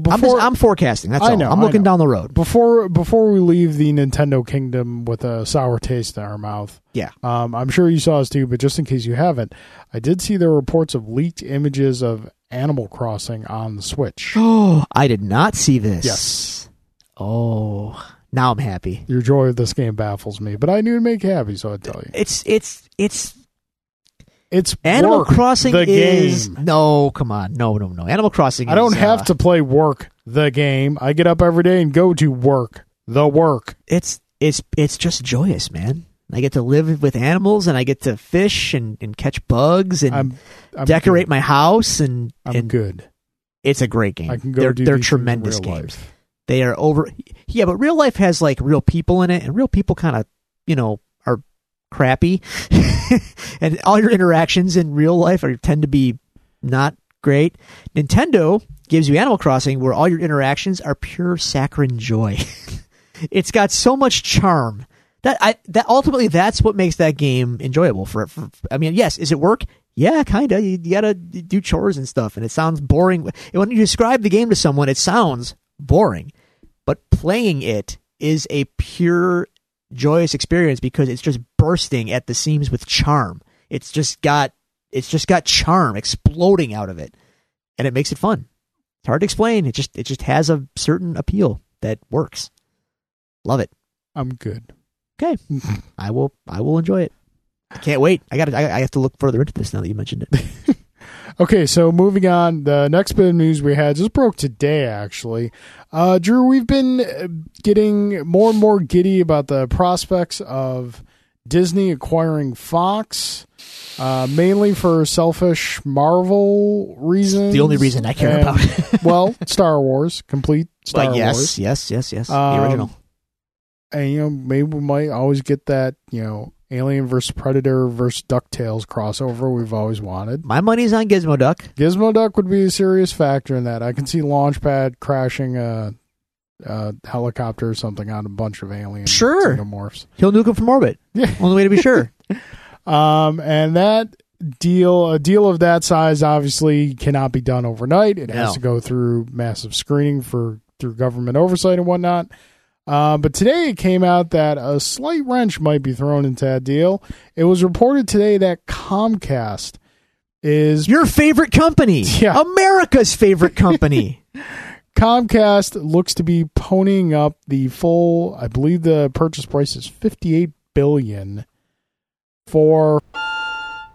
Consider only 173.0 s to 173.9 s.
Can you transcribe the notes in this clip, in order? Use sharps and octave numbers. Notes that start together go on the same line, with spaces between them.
A5 F6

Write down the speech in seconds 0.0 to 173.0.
I'm, just, I'm forecasting. That's I all. know, I'm looking know. down the road. before before we leave the Nintendo kingdom with a sour taste in our mouth. Yeah. Um, I'm sure you saw this too, but just in case you haven't, I did see the reports of leaked images of Animal Crossing on the Switch. Oh, I did not see this. Yes. Oh, now I'm happy. Your joy of this game baffles me, but I knew it'd make you happy, so I'd tell you. It's it's it's It's Animal work, Crossing the is game. no. Come on, no, no, no. Animal Crossing. I don't is, have uh, to play work the game. I get up every day and go to work the work. It's it's it's just joyous, man. I get to live with animals and I get to fish and, and catch bugs and I'm, I'm decorate good. my house and, I'm and good. it's a great game. I can go they're do they're these things in tremendous games. life. They are over yeah but real life has like real people in it and real people kind of you know are crappy. And all your interactions in real life are tend to be not great. Nintendo gives you animal crossing where all your interactions are pure saccharine joy. It's got so much charm. That i that ultimately that's what makes that game enjoyable for, for i mean yes is it work? Yeah kind of you, you gotta do chores and stuff and it sounds boring. When you describe the game to someone it sounds boring but playing it is a pure joyous experience because it's just bursting at the seams with charm. It's just got it's just got charm exploding out of it. And it makes it fun. It's hard to explain. It just it just has a certain appeal that works. Love it. I'm good. okay. I will i will enjoy it. I can't wait. I got I, I have to look further into this now that you mentioned it Okay, so moving on, the next bit of news we had just broke today, actually. Uh, Drew, we've been uh, getting more and more giddy about the prospects of Disney acquiring Fox, uh, mainly for selfish Marvel reasons. the only reason i care And- about well, Star Wars, complete Star yes Wars. yes yes yes Um, the original And, you know, maybe we might always get that, you know, Alien versus Predator versus DuckTales crossover we've always wanted. my money's on gizmo duck Gizmo Duck would be a serious factor in that. I can see Launchpad crashing a, a helicopter or something on a bunch of alien Sure. xenomorphs. he'll nuke him from orbit Yeah. only way to be sure Um, and that deal, a deal of that size, obviously cannot be done overnight. It has to go through massive screening for through government oversight and whatnot. Uh, but today it came out that a slight wrench might be thrown into that deal. It was reported today that Comcast is Your favorite company. Yeah. America's favorite company. Comcast looks to be ponying up the full. I believe the purchase price is fifty-eight billion for